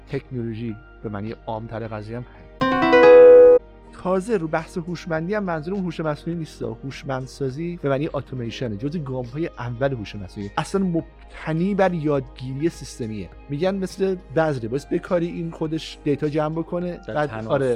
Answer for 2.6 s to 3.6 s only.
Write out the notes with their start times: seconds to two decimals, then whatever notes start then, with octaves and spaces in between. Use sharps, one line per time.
2.61 C4
2.71 F#4
2.82 E4
2.92 B4
3.03 G#4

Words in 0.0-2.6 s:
تکنولوژی به معنی عامتر قضیه هم